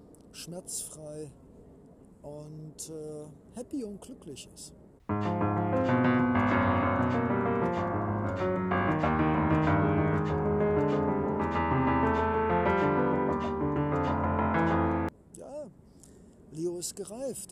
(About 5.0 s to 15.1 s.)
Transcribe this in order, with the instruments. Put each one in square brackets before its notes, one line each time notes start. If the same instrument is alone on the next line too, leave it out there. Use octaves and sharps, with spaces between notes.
[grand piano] G#2
F3
G#2
F3
C4
B2
B2
B2
G#1
F#2
G#1
F#2
B2
A#3
G3
A#3
F3
G#1
G#2
G#1
F#2
F#3
F#3
G1
D#3
D#2
D#3
F1
D#3
G2
G#3
D#3
G#3
E1
G#3
G#3
D3
F2
G3
F1
E2
E2
C3
E2
A3
A3
A3
F3
G3
D3
B3
G3
D#2
D#2
D3
D3
F2
F1
F1
F1
E3
F2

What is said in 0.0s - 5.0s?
schmerzfrei und äh, happy und glücklich ist.